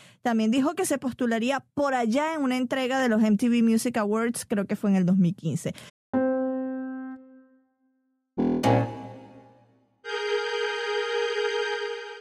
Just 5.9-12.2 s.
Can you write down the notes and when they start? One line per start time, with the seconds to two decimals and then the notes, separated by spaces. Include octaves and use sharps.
6.13 C4
8.37 E1
8.63 C2 A#2 C#4 D4
10.03 G#4 A#4 G6